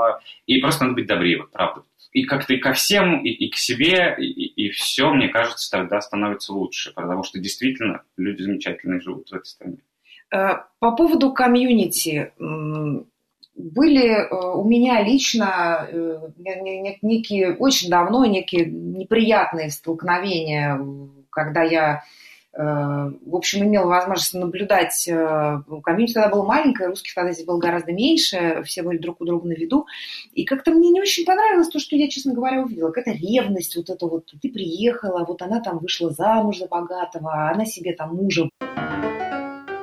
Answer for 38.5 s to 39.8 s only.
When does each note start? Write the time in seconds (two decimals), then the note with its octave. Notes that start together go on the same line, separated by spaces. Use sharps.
38.61 C4
38.77 D#2
38.91 G2
39.03 A3
39.20 F#4
39.31 C#4
39.68 G4